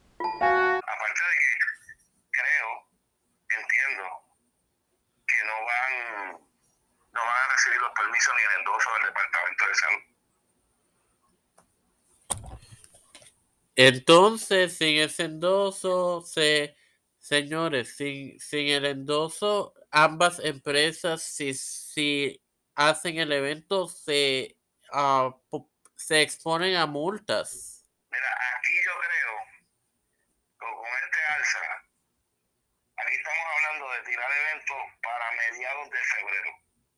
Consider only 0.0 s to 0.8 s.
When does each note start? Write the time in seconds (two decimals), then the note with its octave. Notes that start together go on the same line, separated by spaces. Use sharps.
0.20 F4 A5
0.41 F#4 F5 G#5